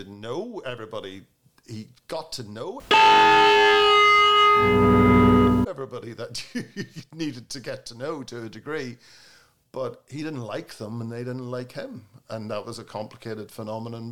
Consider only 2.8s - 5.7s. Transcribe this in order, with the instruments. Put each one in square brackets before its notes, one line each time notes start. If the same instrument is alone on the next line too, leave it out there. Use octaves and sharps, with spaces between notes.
[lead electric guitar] G#4 A5
[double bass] B1 G2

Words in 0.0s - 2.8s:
know everybody he got to know